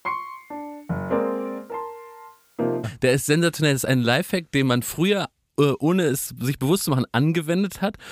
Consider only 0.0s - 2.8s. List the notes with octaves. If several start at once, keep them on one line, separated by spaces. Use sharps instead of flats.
C6 C#6 C7 C#7
D4
F#1
G#3 A#3 C4 G#4 A#4 D5
A#4 A5 C6
C3 F3 A#3 D#4